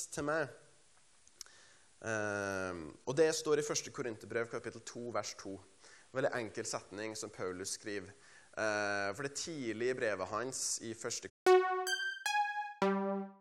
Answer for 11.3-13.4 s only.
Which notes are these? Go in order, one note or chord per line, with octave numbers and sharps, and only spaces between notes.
F#4
G6
G#5
G3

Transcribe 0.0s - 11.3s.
til meg. Ehm, og det står i 1. Korinterbrev, kapittel 2, vers 2. En veldig enkel setning som Paulus skriver. Ehm, for det tidlige brevet hans i 1.